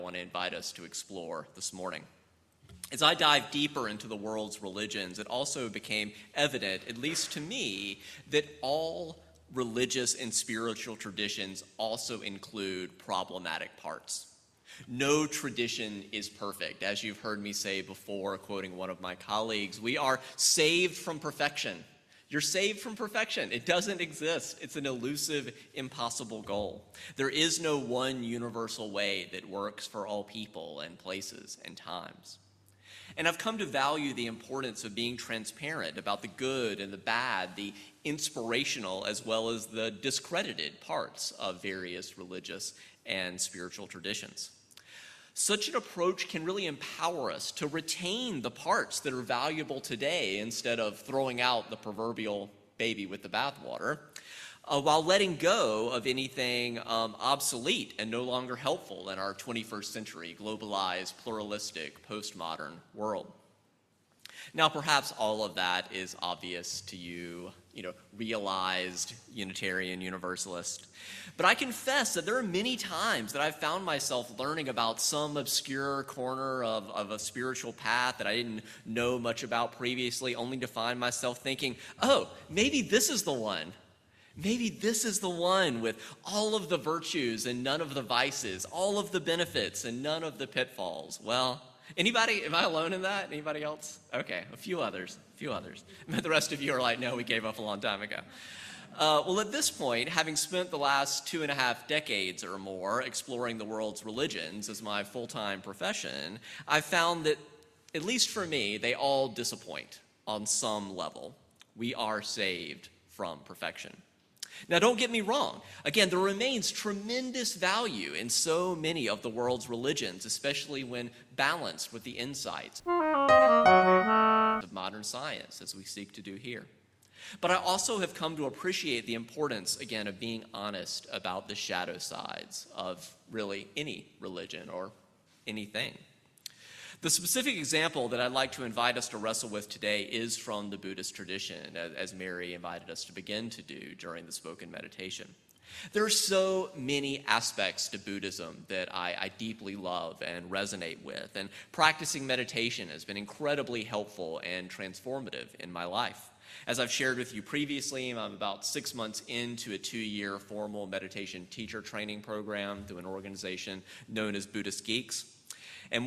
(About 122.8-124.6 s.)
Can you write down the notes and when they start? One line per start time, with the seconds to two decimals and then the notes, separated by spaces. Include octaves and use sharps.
122.87 F4
123.01 D#4
123.15 C#4
123.29 C4 D#5
123.40 C4
123.47 A#3
123.66 F#3 F#5
123.85 F#3
124.03 A3